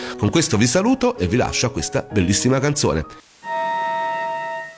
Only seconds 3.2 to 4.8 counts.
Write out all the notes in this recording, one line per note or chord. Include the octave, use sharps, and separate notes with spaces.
E5 A#5